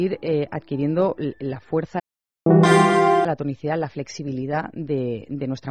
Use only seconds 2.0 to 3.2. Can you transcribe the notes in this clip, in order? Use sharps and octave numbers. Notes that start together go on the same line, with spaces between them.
E3 G3 F#4
F4 G4 C6